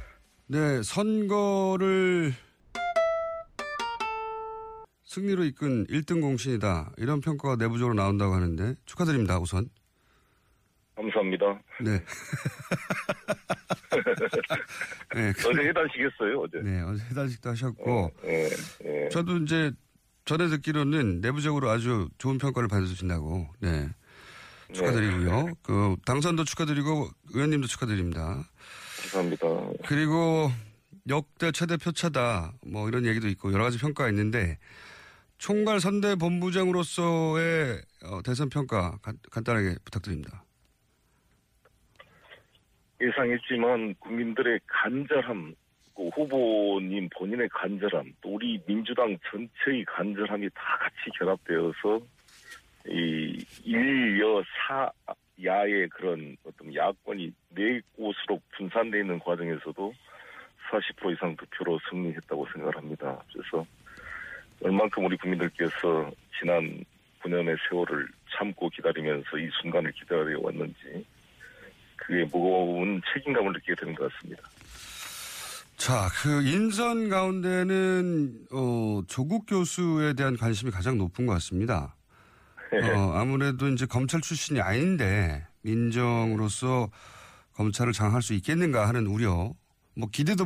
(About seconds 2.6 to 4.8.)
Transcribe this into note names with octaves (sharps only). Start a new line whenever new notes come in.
F5
E5
D5
A#4
A4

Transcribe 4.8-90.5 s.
승리로 이끈 1등 공신이다. 이런 평가가 내부적으로 나온다고 하는데 축하드립니다, 우선. 감사합니다. 네. 네 어제 해단식했어요, 어제. 네, 어제 해단식도 하셨고. 네, 네. 저도 이제 전에 듣기로는 내부적으로 아주 좋은 평가를 받으신다고. 네. 축하드리고요. 네. 그 당선도 축하드리고 의원님도 축하드립니다. 감사합니다. 그리고 역대 최대 표차다. 뭐 이런 얘기도 있고 여러 가지 평가가 있는데 총괄 선대 본부장으로서의 어, 대선 평가 간단하게 부탁드립니다. 예상했지만 국민들의 간절함, 그 후보님 본인의 간절함, 또 우리 민주당 전체의 간절함이 다 같이 결합되어서 이 일여 사 야의 그런 어떤 야권이 네 곳으로 분산되어 있는 과정에서도 40% 이상 득표로 승리했다고 생각을 합니다. 그래서 얼만큼 우리 국민들께서 지난 9년의 세월을 참고 기다리면서 이 순간을 기다려 왔는지 그게 무거운 책임감을 느끼게 되는 것 같습니다. 자, 그 인선 가운데는 어, 조국 교수에 대한 관심이 가장 높은 것 같습니다. 어, 아무래도 이제 검찰 출신이 아닌데 민정으로서 검찰을 장악할 수 있겠는가 하는 우려, 뭐 기대도